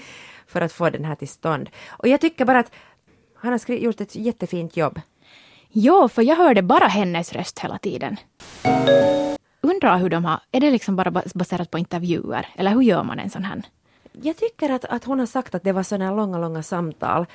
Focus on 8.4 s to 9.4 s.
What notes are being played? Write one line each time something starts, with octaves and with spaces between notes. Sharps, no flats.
C3 D#3 A#3 F#5
C#5
D4